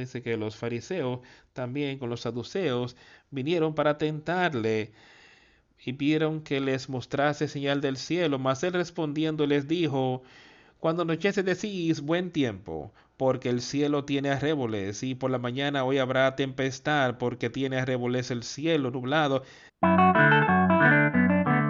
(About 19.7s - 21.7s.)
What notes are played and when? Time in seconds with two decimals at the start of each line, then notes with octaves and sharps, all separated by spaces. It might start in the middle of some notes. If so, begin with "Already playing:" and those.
19.83 F#2 E4
19.98 F#4
20.15 D3 A3 E4
20.32 A4
20.42 A4
20.48 F#2 F#4
20.70 E4
20.80 D3 A3 B3
20.91 D4
21.14 F#2 B3
21.30 D4
21.46 D3 A3 B3